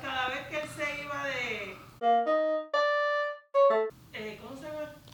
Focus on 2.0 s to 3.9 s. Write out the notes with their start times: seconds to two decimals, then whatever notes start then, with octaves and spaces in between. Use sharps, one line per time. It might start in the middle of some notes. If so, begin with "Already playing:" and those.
2.02 A#3
2.26 D#4
2.74 D5
3.55 C#5
3.70 A3